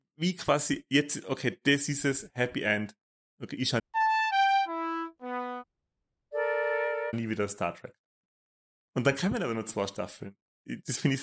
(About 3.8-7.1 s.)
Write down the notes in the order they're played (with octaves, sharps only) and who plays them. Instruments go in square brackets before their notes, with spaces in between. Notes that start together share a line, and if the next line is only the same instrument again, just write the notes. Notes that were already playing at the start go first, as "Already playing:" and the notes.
[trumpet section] A5
G5
E4
B3
[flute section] A4 A#4 D5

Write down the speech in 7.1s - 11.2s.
nie wieder Star Trek. Und dann kommen aber nur zwei Staffeln. Das finde ich